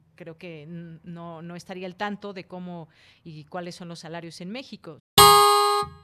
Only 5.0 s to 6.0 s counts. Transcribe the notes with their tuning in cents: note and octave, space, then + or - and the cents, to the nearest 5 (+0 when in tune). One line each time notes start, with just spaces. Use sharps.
G#4 -20 A#5 +35 C#6 -40